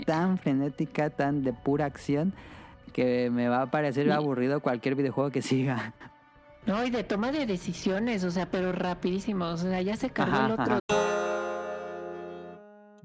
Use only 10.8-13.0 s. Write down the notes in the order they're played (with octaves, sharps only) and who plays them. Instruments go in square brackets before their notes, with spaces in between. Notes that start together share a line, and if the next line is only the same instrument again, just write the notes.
[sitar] F2 F3 [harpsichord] G#3